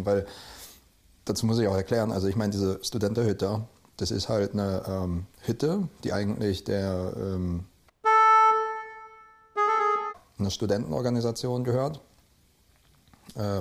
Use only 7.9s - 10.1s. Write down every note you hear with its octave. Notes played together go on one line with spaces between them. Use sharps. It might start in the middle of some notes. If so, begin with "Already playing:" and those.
A4
G#4
A4
G#4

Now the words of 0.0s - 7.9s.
weil dazu muss ich auch erklären, also ich meine, diese Studentenhütte, das ist halt eine ähm, Hütte, die eigentlich der, ähm,